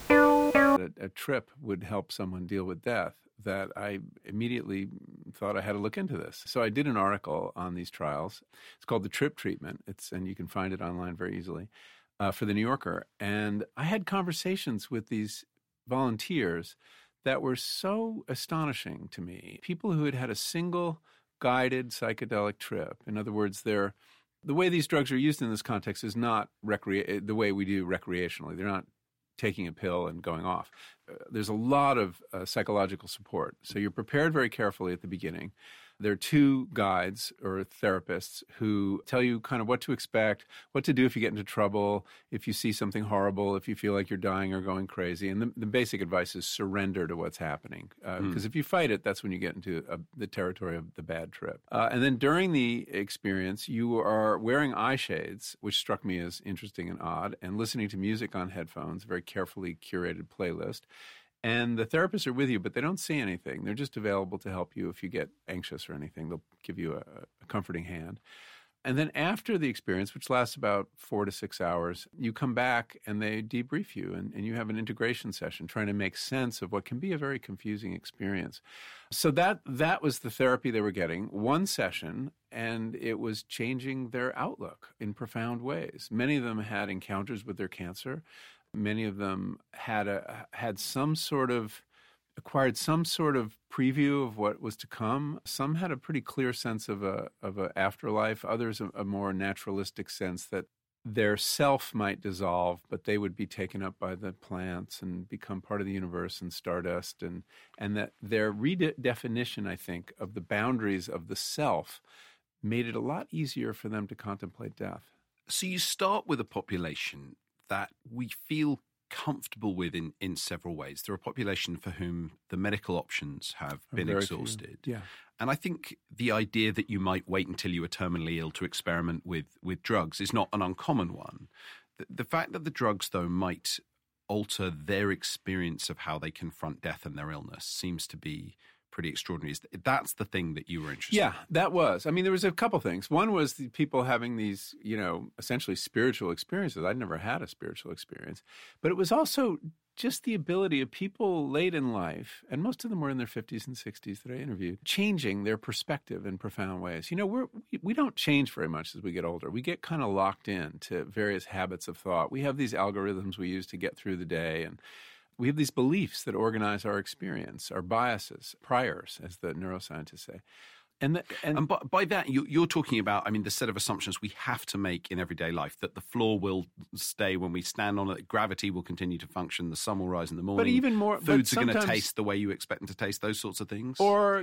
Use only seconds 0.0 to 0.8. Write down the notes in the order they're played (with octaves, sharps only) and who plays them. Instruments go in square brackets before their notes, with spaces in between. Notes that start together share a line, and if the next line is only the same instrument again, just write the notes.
[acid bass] D4 [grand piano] B4
[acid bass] C#4 [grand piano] D5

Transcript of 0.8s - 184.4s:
a, a, trip would help someone deal with death that I immediately thought I had to look into this. So I did an article on these trials. It's called the Trip Treatment. It's and you can find it online very easily uh, for the New Yorker. And I had conversations with these volunteers that were so astonishing to me. People who had had a single guided psychedelic trip. In other words, they're the way these drugs are used in this context is not recre- the way we do recreationally. They're not taking a pill and going off. Uh, there's a lot of uh, psychological support. So you're prepared very carefully at the beginning. There are two guides or therapists who tell you kind of what to expect, what to do if you get into trouble, if you see something horrible, if you feel like you're dying or going crazy. And the, the basic advice is surrender to what's happening. Uh, mm. Because if you fight it, that's when you get into a, the territory of the bad trip. Uh, and then during the experience, you are wearing eye shades, which struck me as interesting and odd, and listening to music on headphones, a very carefully curated playlist. And the therapists are with you, but they don't say anything. They're just available to help you if you get anxious or anything. They'll give you a, a comforting hand. And then after the experience, which lasts about four to six hours, you come back and they debrief you and, and you have an integration session trying to make sense of what can be a very confusing experience. So that that was the therapy they were getting. One session and it was changing their outlook in profound ways. Many of them had encounters with their cancer. Many of them had a had some sort of acquired some sort of preview of what was to come. Some had a pretty clear sense of a of a afterlife. Others a, a more naturalistic sense that their self might dissolve, but they would be taken up by the plants and become part of the universe and stardust, and and that their redefinition, I think, of the boundaries of the self made it a lot easier for them to contemplate death. So you start with a population that we feel comfortable with in, in several ways. They're a population for whom the medical options have been exhausted. Few. Yeah. And I think the idea that you might wait until you are terminally ill to experiment with, with drugs is not an uncommon one. The, the fact that the drugs, though, might alter their experience of how they confront death and their illness seems to be pretty extraordinary. That's the thing that you were interested yeah, in. that was. I mean, there was a couple things. One was the people having these, you know, essentially spiritual experiences. I'd never had a spiritual experience. But it was also just the ability of people late in life, and most of them were in their 50s and 60s that I interviewed, changing their perspective in profound ways. You know, we're, we don't change very much as we get older. We get kind of locked in to various habits of thought. We have these algorithms we use to get through the day and we have these beliefs that organize our experience, our biases, priors, as the neuroscientists say. And, the, and, and by, by, that, you, are talking about, I mean, the set of assumptions we have to make in everyday life that the floor will stay when we stand on it, gravity will continue to function, the sun will rise in the morning. But even more, foods are going to taste the way you expect them to taste, those sorts of things. Or,